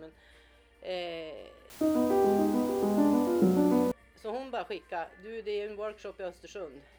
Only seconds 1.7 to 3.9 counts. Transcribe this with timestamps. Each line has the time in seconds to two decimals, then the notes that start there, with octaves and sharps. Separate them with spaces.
1.81 D#4
1.95 B3
2.10 G4
2.24 G#3
2.38 D#4
2.53 B3
2.68 G4
2.82 G#3
2.97 D4
3.12 B3
3.26 F4
3.42 F#3
3.56 D4
3.71 B3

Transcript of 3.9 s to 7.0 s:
så hon bara skickar, du det är en workshop i Östersund.